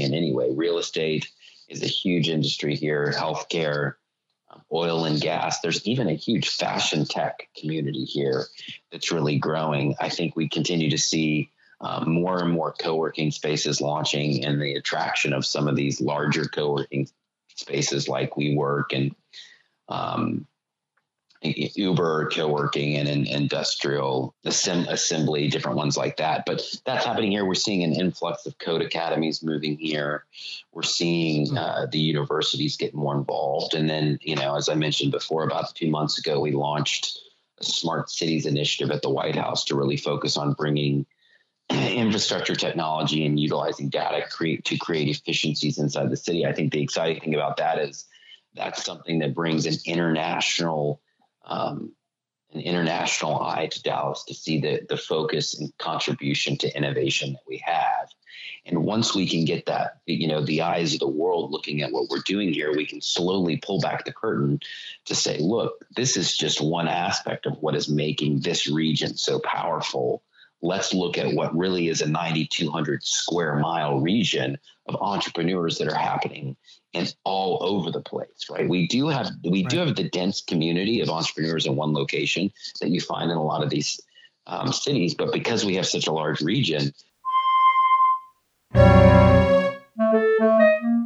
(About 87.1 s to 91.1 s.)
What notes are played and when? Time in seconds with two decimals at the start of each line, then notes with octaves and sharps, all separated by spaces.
87.25 C6
88.75 A#1 F2 C3 F#3 G3 C#5
89.98 A3
90.13 A4
90.40 A3
90.59 D#5
90.80 A#3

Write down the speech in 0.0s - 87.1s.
in anyway. Real estate is a huge industry here, healthcare, um, oil and gas. There's even a huge fashion tech community here that's really growing. I think we continue to see um, more and more co working spaces launching and the attraction of some of these larger co working spaces like WeWork and um, Uber, co-working, and, and industrial assemb- assembly, different ones like that. But that's happening here. We're seeing an influx of code academies moving here. We're seeing hmm. uh, the universities get more involved. And then, you know, as I mentioned before, about two months ago, we launched a smart cities initiative at the White House to really focus on bringing infrastructure technology and utilizing data create, to create efficiencies inside the city. I think the exciting thing about that is that's something that brings an international um, an international eye to Dallas to see the, the focus and contribution to innovation that we have. And once we can get that, you know, the eyes of the world looking at what we're doing here, we can slowly pull back the curtain to say, look, this is just one aspect of what is making this region so powerful. Let's look at what really is a 9,200 square mile region of entrepreneurs that are happening and all over the place, right? We do have we right. do have the dense community of entrepreneurs in one location that you find in a lot of these um, cities, but because we have such a large region,